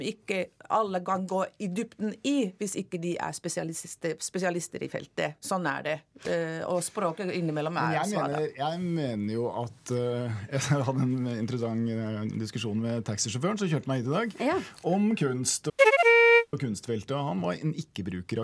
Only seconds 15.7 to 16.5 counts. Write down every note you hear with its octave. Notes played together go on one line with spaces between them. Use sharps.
C#5
A4
C#5
F5
A#4